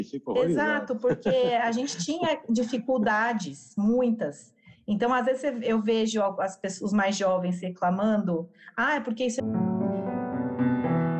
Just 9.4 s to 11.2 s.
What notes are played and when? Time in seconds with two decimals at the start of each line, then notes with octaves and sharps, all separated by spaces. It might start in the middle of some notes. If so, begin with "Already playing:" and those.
Already playing: A2 A3
9.54 F#3
9.80 G3
10.06 B3
10.32 B2
10.59 B2
10.84 E3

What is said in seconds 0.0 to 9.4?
E fica Exato, porque a gente tinha dificuldades, muitas. Então, às vezes eu vejo as pessoas, os mais jovens reclamando, ah, é porque isso